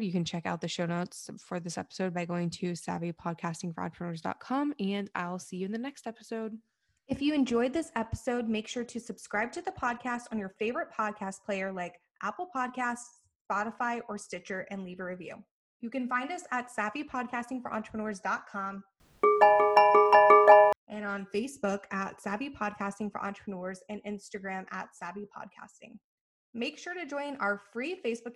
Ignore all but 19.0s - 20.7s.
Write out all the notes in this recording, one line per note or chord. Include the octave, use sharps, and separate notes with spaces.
G#4
D#5 G#5 B5
G#4
D#5 G#5 B5
G#4
D#5 G#5 B5
G#4
D#5 G#5 B5